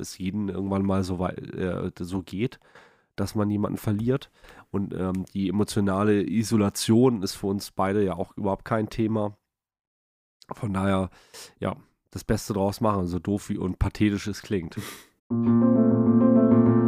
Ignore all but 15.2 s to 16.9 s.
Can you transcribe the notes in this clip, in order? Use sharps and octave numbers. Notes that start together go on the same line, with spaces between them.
A#2
A#2
C4
A3
A#2
A#2
C4
A3
A#2
A#2